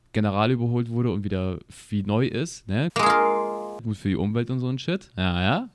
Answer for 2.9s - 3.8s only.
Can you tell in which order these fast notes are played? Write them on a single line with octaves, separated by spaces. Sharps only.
A#3 G#3 G#4 F4 A#4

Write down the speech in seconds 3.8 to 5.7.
Gut für die Umwelt und so ein Shit. Ja, ja.